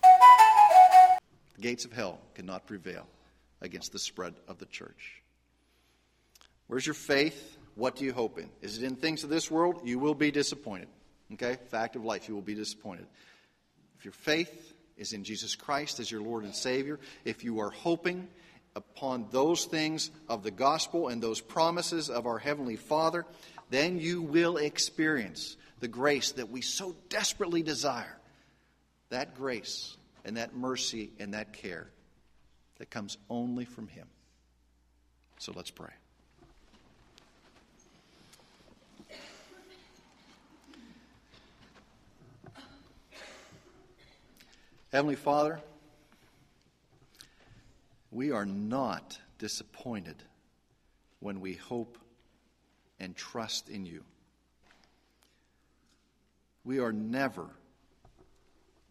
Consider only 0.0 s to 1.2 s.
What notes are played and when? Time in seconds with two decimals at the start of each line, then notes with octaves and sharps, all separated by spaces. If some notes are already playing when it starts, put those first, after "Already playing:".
0.03 F#5
0.21 B5
0.38 A5
0.56 G#5
0.70 E5
0.74 F#5
0.91 F#5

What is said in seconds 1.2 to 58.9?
The gates of hell cannot prevail against the spread of the church. Where's your faith? What do you hope in? Is it in things of this world? You will be disappointed. Okay? Fact of life, you will be disappointed. If your faith is in Jesus Christ as your Lord and Savior, if you are hoping upon those things of the gospel and those promises of our Heavenly Father, then you will experience the grace that we so desperately desire. That grace and that mercy and that care that comes only from Him. So let's pray. Heavenly Father, we are not disappointed when we hope and trust in you. We are never